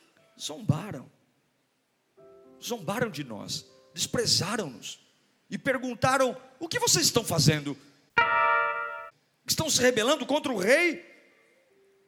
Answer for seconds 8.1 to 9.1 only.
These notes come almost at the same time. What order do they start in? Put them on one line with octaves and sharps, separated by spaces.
A#4 E5 D5